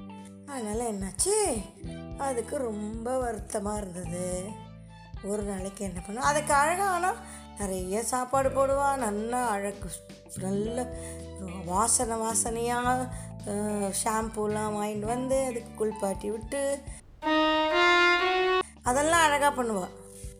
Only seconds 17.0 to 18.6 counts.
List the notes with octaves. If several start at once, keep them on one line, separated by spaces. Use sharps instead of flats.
D#4
F4
F#4